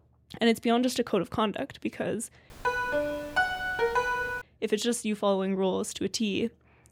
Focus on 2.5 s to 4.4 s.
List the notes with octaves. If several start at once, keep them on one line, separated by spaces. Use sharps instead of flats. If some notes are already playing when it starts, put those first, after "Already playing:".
B4
D4
F#5
A#4
B4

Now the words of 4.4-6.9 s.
if it's just you following rules to a T,